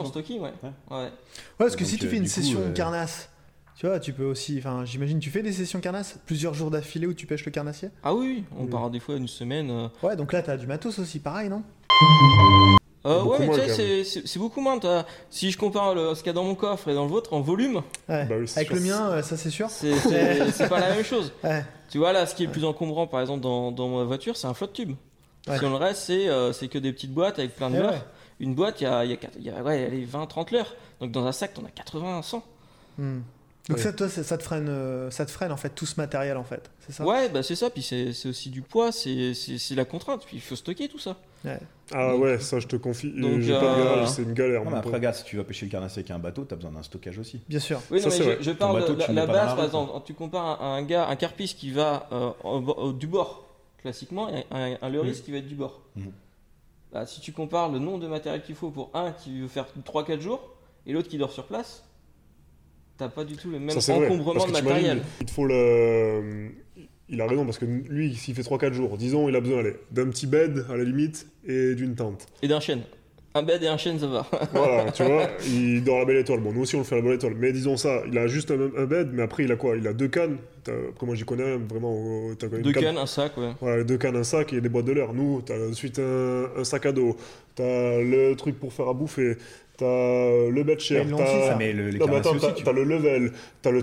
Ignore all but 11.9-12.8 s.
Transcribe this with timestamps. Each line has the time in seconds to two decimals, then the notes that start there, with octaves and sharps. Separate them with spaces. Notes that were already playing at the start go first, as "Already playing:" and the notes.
Already playing: C6
12.01 D#3
12.20 C#3
12.32 G#2
12.39 G2 C6